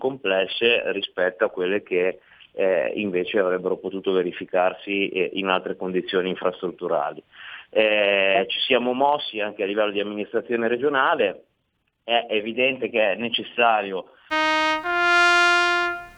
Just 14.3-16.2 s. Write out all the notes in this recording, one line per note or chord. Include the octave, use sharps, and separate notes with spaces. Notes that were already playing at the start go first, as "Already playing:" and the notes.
Already playing: D#4
F4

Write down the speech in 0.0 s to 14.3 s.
complesse rispetto a quelle che eh, invece avrebbero potuto verificarsi eh, in altre condizioni infrastrutturali. Eh, ci siamo mossi anche a livello di amministrazione regionale, è evidente che è necessario